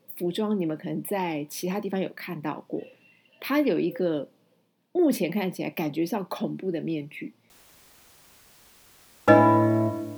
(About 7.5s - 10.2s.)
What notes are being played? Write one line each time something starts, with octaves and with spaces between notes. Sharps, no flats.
A2 D4 E4 B4 D#5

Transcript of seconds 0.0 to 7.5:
服装，你们可能在其他地方有看到过。它有一个目前看起来感觉上恐怖的面具，